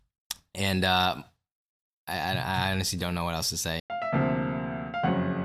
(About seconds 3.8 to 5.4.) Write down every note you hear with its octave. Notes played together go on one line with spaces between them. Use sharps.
F5
E5
D2 C3 F3 A#3
F5
F#1 F2 C#3 F#3 F#5